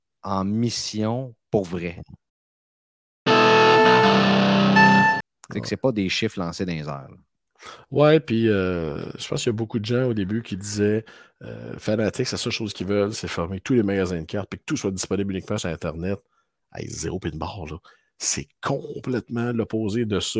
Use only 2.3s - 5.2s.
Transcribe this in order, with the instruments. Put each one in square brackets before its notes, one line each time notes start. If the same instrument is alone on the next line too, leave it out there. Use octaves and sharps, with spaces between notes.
[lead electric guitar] B2 E4 [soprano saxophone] A4
[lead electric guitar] B1
C2 G2
[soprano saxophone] A5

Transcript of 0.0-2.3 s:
en mission pour vrai.